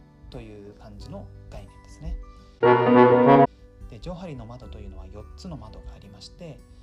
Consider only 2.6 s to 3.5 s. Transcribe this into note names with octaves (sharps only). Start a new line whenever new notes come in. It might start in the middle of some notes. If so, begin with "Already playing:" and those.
B2 A#4
B3
B2
A#4
C#3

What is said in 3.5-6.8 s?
でジョハリの窓というのは4つの窓がありまして、